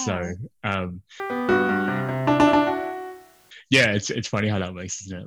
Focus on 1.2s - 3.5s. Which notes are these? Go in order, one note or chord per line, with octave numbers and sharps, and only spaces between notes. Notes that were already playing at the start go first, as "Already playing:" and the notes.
Already playing: G4
B3
G2 F#4
G2
C3
C3
D4 E4
D4
E4
D4
F#4